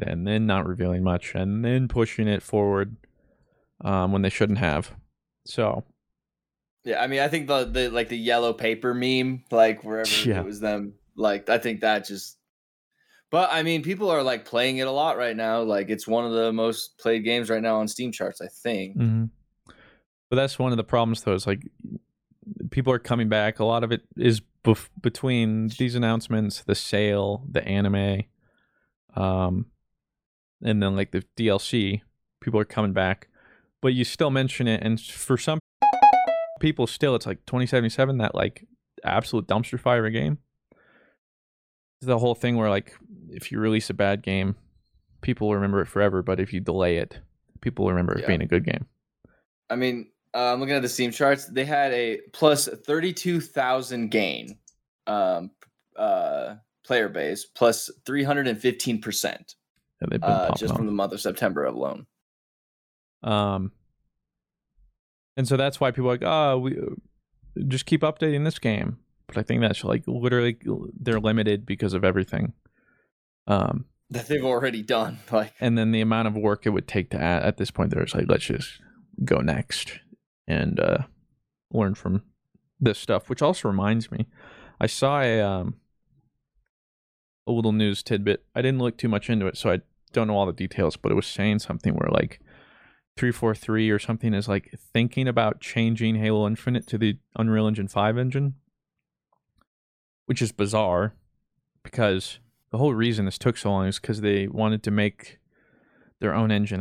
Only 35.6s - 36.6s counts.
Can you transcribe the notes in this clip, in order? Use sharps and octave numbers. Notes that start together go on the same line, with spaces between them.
G#5
F#5
G#5
F#5
E5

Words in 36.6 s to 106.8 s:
people, still it's like 2077, that like absolute dumpster fire game. The whole thing where like if you release a bad game, people remember it forever, but if you delay it, people remember it Yeah. being a good game. I mean, I'm looking at the Steam charts. They had a plus thirty-two thousand gain, um, uh, player base plus three hundred and fifteen percent, that uh, just off. from the month of September alone. Um, and so that's why people are like, oh, we uh, just keep updating this game. But I think that's like literally they're limited because of everything. Um, That they've already done. Like, and then the amount of work it would take to add at this point, there's like, let's just go next and uh, learn from this stuff. Which also reminds me, I saw a um, a little news tidbit. I didn't look too much into it, so I don't know all the details. But it was saying something where like 343 or something is like thinking about changing Halo Infinite to the Unreal Engine 5 engine, which is bizarre because the whole reason this took so long is because they wanted to make their own engine.